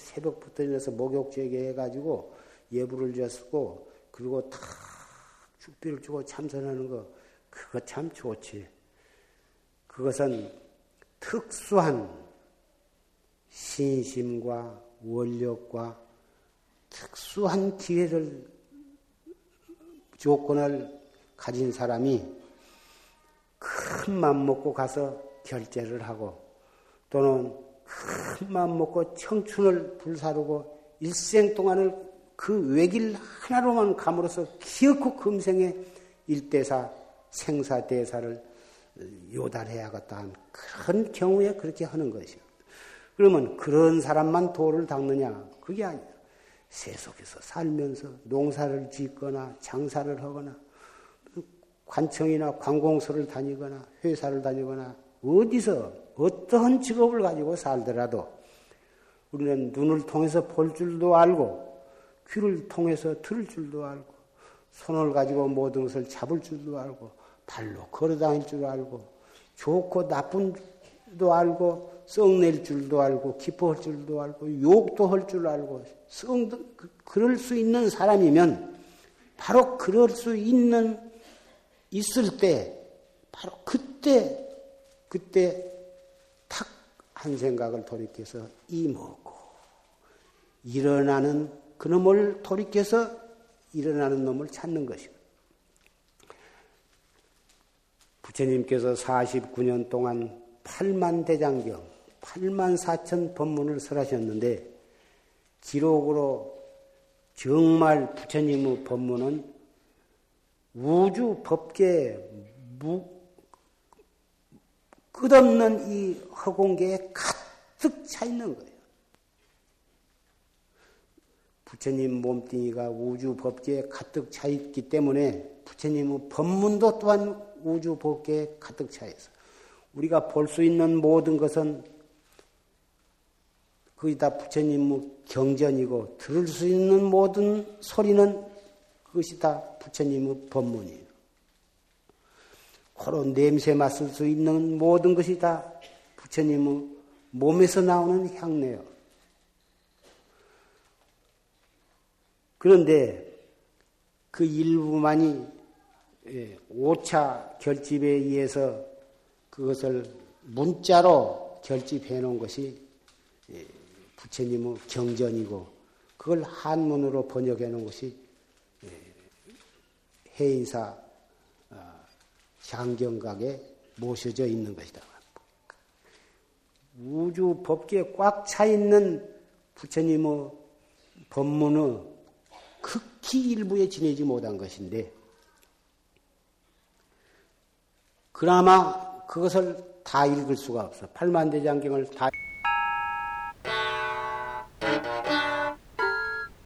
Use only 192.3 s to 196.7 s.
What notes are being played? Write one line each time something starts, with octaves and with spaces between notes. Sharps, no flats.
C#7
G#5 A#5 E6 G#6 D#7 F7
B2 A3
G#2 D3
A#2
B2 A#3 D4
G4 A4 A#5 B5 F6 G#6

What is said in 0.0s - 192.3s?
새벽부터 일어나서 목욕제게 해가지고 예불을 졌고 그리고 다 축비를 주고 참선하는 거 그거 참 좋지. 그것은 특수한 신심과 원력과 특수한 기회를 조건을 가진 사람이 큰맘 먹고 가서 결제를 하고 또는 큰맘 먹고 청춘을 불사르고 일생 동안을 그 외길 하나로만 감으로써 기어코 금생에 일대사 생사 대사를 요달해야겠다 한 그런 경우에 그렇게 하는 것이요. 그러면 그런 사람만 도를 닦느냐? 그게 아니야. 세속에서 살면서 농사를 짓거나 장사를 하거나 관청이나 관공서를 다니거나 회사를 다니거나 어디서 어떠한 직업을 가지고 살더라도 우리는 눈을 통해서 볼 줄도 알고 귀를 통해서 들을 줄도 알고 손을 가지고 모든 것을 잡을 줄도 알고 발로 걸어 다닐 줄 알고 좋고 나쁜도 알고 썩낼 줄도 알고 기뻐할 줄도 알고 욕도 할줄 알고 썩 그, 그럴 수 있는 사람이면 바로 그럴 수 있는 있을 때 바로 그때 그때 탁한 생각을 돌이켜서 이먹고 일어나는 그놈을 돌이켜서 일어나는 놈을 찾는 것이고 부처님께서 49년 동안 8만 대장경, 8만 4천 법문을 설하셨는데 기록으로 정말 부처님의 법문은 우주 법계 무, 끝없는 이 허공계에 가득 차 있는 거예요. 부처님 몸뚱이가 우주 법계에 가득 차 있기 때문에 부처님의 법문도 또한 우주 법계에 가득 차 있어. 우리가 볼수 있는 모든 것은 거의 다 부처님의 경전이고 들을 수 있는 모든 소리는 그것이 다 부처님의 법문이에요. 코로 냄새 맡을 수 있는 모든 것이 다 부처님의 몸에서 나오는 향내요. 그런데 그 일부만이 예, 오차 결집에 의해서 그것을 문자로 결집해 놓은 것이 예, 부처님의 경전이고 그걸 한문으로 번역해 놓은 것이 예, 해인사 어, 장경각에 모셔져 있는 것이다. 우주 법계에 꽉차 있는 부처님의 법문의 극히 일부에 지내지 못한 것인데 그나마 그것을 다 읽을 수가 없어. 팔만대장경을 다